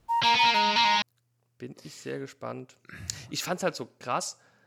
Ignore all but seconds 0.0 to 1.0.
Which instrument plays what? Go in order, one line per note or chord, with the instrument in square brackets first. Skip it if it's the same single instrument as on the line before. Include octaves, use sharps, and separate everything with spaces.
[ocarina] A#5
[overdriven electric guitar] A#3 [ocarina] A#5
[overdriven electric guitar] B3 [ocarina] A#5
[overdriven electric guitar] A#3
[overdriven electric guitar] G#3 [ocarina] A#5
[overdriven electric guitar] A#3 [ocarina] A#5
[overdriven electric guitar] G#3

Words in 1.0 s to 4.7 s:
Bin ich sehr gespannt. Ich fand es halt so krass,